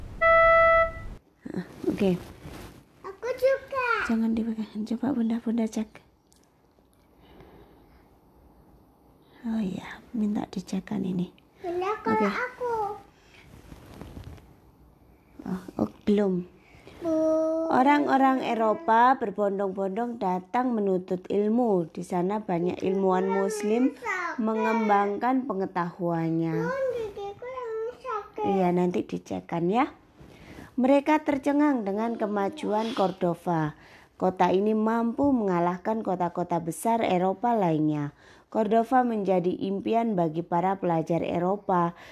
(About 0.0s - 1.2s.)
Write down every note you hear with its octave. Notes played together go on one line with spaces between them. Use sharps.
E5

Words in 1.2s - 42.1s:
Oke. aku juga. Jangan dipegang. Coba bunda-bunda cek. Oh iya, minta dicekkan ini. Bunda kalau Oke. aku. Oh, oh, belum. Orang-orang Eropa berbondong-bondong datang menuntut ilmu. Di sana banyak ilmuwan Muslim mengembangkan pengetahuannya. Iya, nanti dicekkan ya. Mereka tercengang dengan kemajuan Cordova. Kota ini mampu mengalahkan kota-kota besar Eropa lainnya. Cordova menjadi impian bagi para pelajar Eropa.